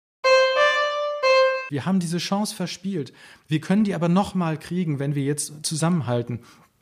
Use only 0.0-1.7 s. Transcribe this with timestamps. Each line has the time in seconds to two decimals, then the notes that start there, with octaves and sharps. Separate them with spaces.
0.25 C5
0.57 D5
1.23 C5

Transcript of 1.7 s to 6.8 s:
Wir haben diese Chance verspielt. Wir können die aber nochmal kriegen, wenn wir jetzt zusammenhalten